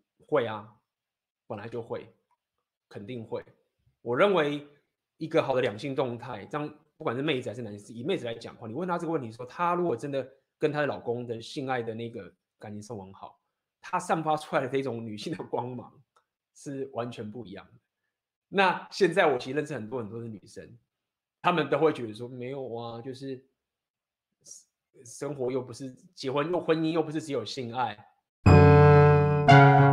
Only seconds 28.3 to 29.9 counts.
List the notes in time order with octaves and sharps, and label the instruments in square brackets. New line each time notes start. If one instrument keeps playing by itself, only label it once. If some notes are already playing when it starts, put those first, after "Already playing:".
[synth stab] F#2 D#7 [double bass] D3
[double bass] C#3 [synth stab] F5 F#5